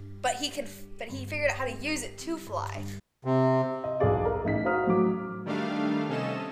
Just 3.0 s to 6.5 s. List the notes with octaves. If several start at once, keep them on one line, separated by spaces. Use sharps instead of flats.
C3
D#5
B1 E2 F#4 G#4 D5 F5
A#4
A1 D#4 B6
F#4 C5 F5 A#5 D#6 F6
A2 F#3 D6
D#3 G3 A3 D4 F5
C3 C#4 A4 D#5 E7